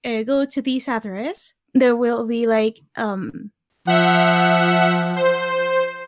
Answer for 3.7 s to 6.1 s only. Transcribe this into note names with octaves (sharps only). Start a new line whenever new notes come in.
F3 E5 F#5
C5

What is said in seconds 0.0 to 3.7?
uh, go to this address. There will be like, um,